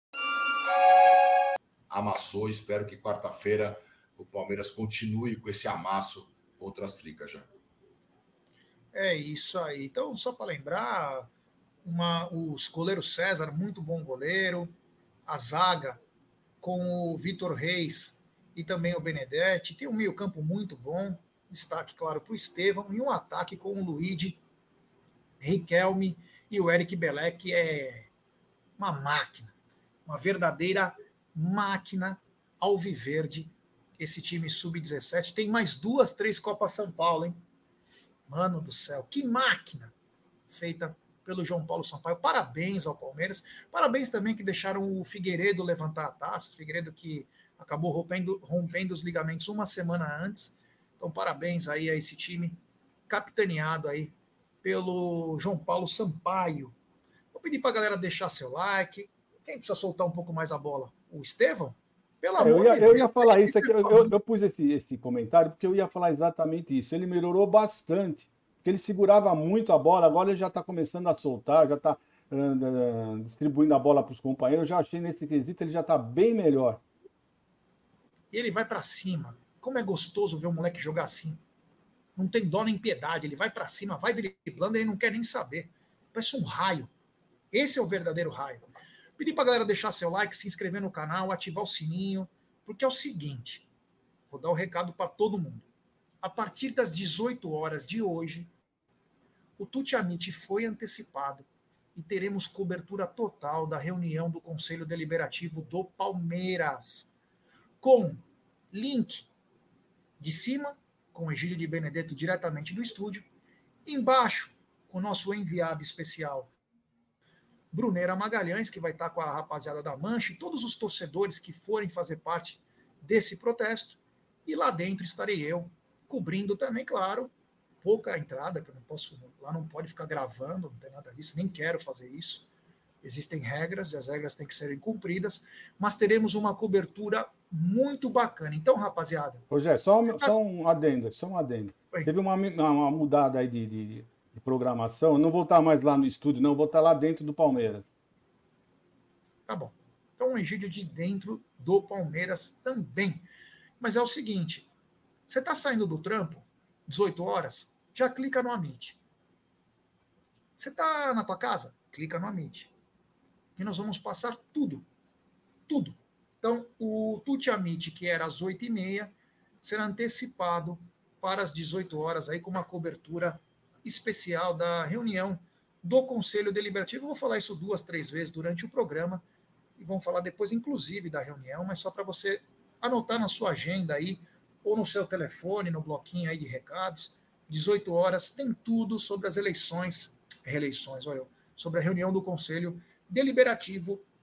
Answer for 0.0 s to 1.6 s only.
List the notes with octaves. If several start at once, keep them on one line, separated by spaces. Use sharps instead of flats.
D6 F6
C#5 F#5 G#5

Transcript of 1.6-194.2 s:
amassou, espero que quarta-feira o Palmeiras continue com esse amasso contra as tricas já. É isso aí. Então, só para lembrar, uma, os goleiros César, muito bom goleiro, a zaga com o Vitor Reis e também o Benedetti, tem um meio-campo muito bom, destaque, claro, para o Estevão, e um ataque com o Luigi, Riquelme e o Eric Belé, que é uma máquina, uma verdadeira máquina alviverde. Esse time sub-17 tem mais duas, três Copas São Paulo, hein? Mano do céu, que máquina feita pelo João Paulo Sampaio. Parabéns ao Palmeiras. Parabéns também que deixaram o Figueiredo levantar a taça. Figueiredo que acabou rompendo, rompendo os ligamentos uma semana antes. Então, parabéns aí a esse time, capitaneado aí pelo João Paulo Sampaio. Vou pedir para a galera deixar seu like. Quem precisa soltar um pouco mais a bola? O Estevão? Pelo amor eu ia, de Deus. Eu ia falar isso aqui, eu, eu, eu, pus esse, esse comentário porque eu ia falar exatamente isso. Ele melhorou bastante, porque ele segurava muito a bola, agora ele já está começando a soltar, já está uh, uh, distribuindo a bola para os companheiros. Eu já achei nesse quesito, ele já está bem melhor. E ele vai para cima. Como é gostoso ver o moleque jogar assim. Não tem dó nem piedade, ele vai para cima, vai driblando, ele não quer nem saber. Parece um raio. Esse é o verdadeiro raio. Pedir para galera deixar seu like, se inscrever no canal, ativar o sininho, porque é o seguinte, vou dar o um recado para todo mundo. A partir das 18 horas de hoje, o Tuti Amit foi antecipado e teremos cobertura total da reunião do Conselho Deliberativo do Palmeiras, com link de cima, com Egílio de Benedetto diretamente do estúdio, embaixo, com o nosso enviado especial, Brunera Magalhães, que vai estar com a rapaziada da Mancha, e todos os torcedores que forem fazer parte desse protesto. E lá dentro estarei eu, cobrindo também, claro, pouca entrada, que eu não posso, lá não pode ficar gravando, não tem nada disso, nem quero fazer isso. Existem regras e as regras têm que serem cumpridas, mas teremos uma cobertura muito bacana. Então, rapaziada. Rogério, só, um, tá... só um adendo, só um adendo. Oi. Teve uma, uma mudada aí de, de, de programação. Eu não vou estar mais lá no estúdio, não, vou estar lá dentro do Palmeiras. Tá bom. Então, um Egídio de dentro do Palmeiras também. Mas é o seguinte: você está saindo do trampo, 18 horas, já clica no Amit. Você está na tua casa? Clica no Amit. E nós vamos passar tudo. Tudo. Então, o Tuti Amit, que era às 8h30, será antecipado para as 18 horas aí com uma cobertura especial da reunião do Conselho Deliberativo. Eu vou falar isso duas, três vezes durante o programa e vamos falar depois, inclusive, da reunião, mas só para você anotar na sua agenda aí, ou no seu telefone, no bloquinho aí de recados. 18 horas, tem tudo sobre as eleições, reeleições, olha, sobre a reunião do Conselho Deliberativo